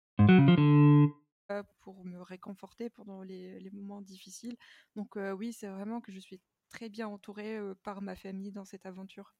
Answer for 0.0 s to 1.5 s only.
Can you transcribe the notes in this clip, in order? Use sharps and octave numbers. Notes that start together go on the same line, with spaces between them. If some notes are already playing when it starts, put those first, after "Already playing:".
G#2
F#3
C#3
F3
D3